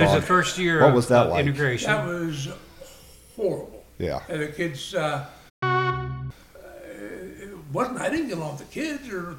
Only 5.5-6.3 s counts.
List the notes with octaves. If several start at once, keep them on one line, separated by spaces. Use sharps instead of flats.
C3 F#4
C#2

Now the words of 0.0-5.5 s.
was on, the first year What of, was that of like? integration. that was horrible yeah, and the kids uh,